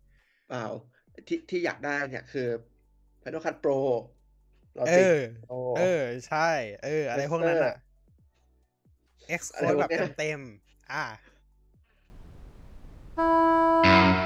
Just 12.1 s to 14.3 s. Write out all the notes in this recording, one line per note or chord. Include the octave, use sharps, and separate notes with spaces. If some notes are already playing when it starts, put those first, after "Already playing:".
E4
F#2